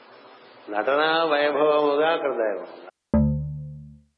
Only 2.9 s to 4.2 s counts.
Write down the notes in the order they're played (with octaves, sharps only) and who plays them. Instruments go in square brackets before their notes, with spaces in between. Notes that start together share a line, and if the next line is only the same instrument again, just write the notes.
[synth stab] D2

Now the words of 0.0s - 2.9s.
నటన వైభవముగా అక్కడ దైవం.